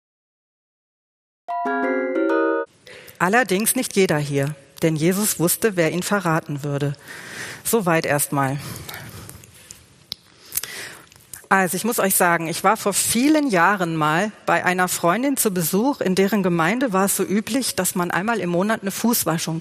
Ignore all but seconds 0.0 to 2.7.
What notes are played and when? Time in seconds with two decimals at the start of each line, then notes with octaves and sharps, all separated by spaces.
1.48 F5 B5
1.65 C4 G#4 G#5 F6 G#6
1.83 C#4 F#4 C5 B6 C7
2.15 E4 G4 C#5 F6
2.29 A#4 C#5 D#5 A#5 D#6 F#6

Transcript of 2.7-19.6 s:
Allerdings nicht jeder hier, denn Jesus wusste, wer ihn verraten würde. Soweit erstmal. Also ich muss euch sagen, ich war vor vielen Jahren mal bei einer Freundin zu Besuch, in deren Gemeinde war es so üblich, dass man einmal im Monat eine Fußwaschung